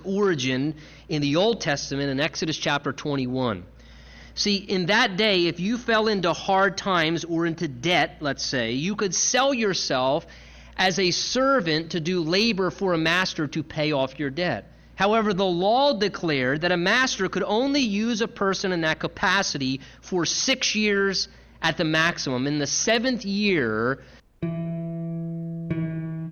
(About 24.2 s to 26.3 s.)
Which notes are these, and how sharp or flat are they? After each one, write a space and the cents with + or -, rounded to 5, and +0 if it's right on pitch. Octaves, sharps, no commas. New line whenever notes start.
E3 +15
E3 -35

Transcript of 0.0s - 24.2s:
origin in the Old Testament in Exodus chapter 21. See, in that day, if you fell into hard times or into debt, let's say, you could sell yourself as a servant to do labor for a master to pay off your debt. However, the law declared that a master could only use a person in that capacity for six years at the maximum. In the seventh year,